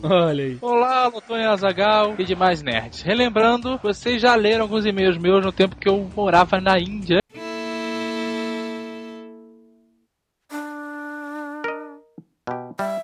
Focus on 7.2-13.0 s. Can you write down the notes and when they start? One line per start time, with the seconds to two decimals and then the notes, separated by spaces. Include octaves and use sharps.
7.35 A#3 E4 A4
10.51 D4
11.64 A#4 D#5
12.47 B2 G4
12.79 G3 E5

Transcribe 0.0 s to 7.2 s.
Olha aí. Olá, Lotônia Azagal e demais nerds. Relembrando, vocês já leram alguns e-mails meus no tempo que eu morava na Índia.